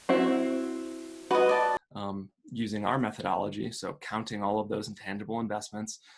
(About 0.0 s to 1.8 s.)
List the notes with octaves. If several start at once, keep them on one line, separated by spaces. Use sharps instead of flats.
C4 E4 F#4
F#4 B4 D#5
D5 A5